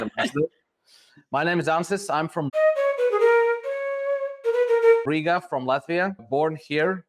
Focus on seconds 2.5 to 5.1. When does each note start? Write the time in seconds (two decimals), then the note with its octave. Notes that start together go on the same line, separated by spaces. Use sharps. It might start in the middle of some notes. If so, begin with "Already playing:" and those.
2.54 D#5
2.76 C#5
2.98 B4
3.11 G#4
3.20 A#4
3.64 C#5
4.45 A#4
4.53 B4
4.68 A#4
4.82 A#4